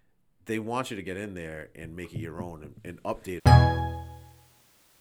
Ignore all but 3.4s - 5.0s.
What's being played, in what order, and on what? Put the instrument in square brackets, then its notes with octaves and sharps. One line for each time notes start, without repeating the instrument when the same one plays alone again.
[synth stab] E2 B2 G#5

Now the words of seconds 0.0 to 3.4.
They want you to get in there and make it your own and, and update